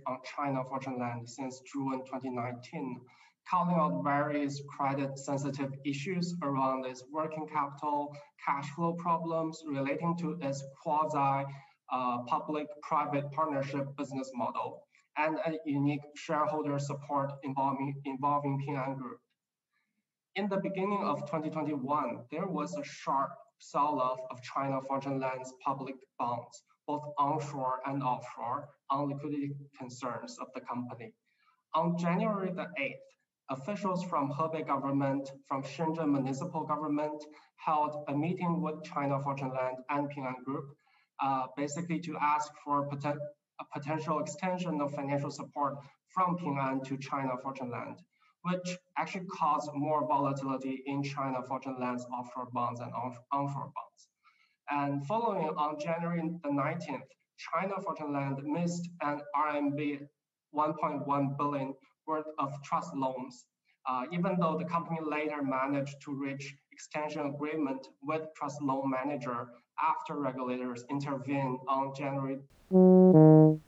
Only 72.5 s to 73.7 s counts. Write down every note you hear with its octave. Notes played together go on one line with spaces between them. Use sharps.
F#3
D#3